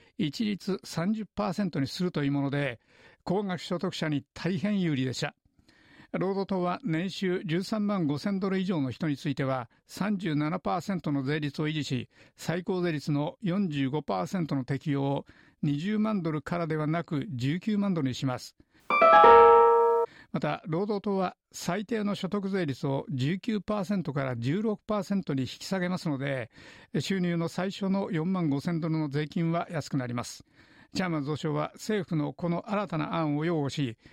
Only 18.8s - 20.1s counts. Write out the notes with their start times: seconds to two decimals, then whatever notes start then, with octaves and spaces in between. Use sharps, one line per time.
18.90 D6
19.01 E5
19.12 G#5
19.24 A#4